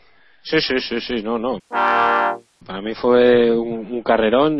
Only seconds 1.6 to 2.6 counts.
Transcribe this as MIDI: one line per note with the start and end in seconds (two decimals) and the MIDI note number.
1.73 2.31 46
1.73 2.31 55
1.73 2.31 58
1.73 2.31 62